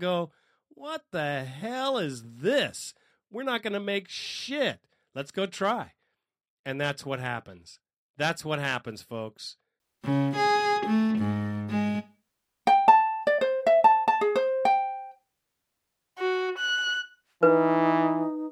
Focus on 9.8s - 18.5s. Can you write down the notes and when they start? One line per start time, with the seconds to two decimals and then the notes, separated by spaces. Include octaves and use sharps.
10.04 C#3
10.36 G#4
10.87 A3
11.19 G#2
11.69 G#3
12.67 G5
12.88 A5
13.27 D5
13.41 C5
13.67 E5
13.84 A5
14.08 A5
14.21 G#4
14.36 C5
14.65 G5
16.19 F#4
16.58 F#6
17.43 E3 D#4 B4